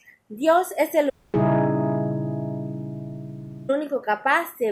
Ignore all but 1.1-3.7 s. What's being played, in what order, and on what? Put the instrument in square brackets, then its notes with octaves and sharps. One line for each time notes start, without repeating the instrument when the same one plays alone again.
[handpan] A#2 C#3 G3 D#4 E4 G#4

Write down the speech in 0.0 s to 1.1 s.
Dios es el